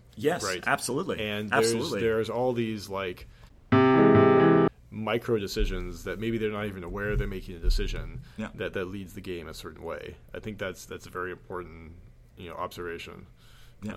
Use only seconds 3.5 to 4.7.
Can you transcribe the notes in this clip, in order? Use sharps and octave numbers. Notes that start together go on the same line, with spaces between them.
C3
E3 G#3
C3
E3 G#3